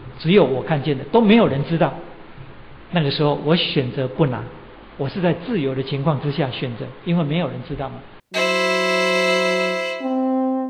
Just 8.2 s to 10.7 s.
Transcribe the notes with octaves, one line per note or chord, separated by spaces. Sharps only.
F#3 E4 C5
C4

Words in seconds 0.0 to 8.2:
只有我看见的，都没有人知道。那个时候，我选择不拿，我是在自由的情况之下选择，因为没有人知道嘛。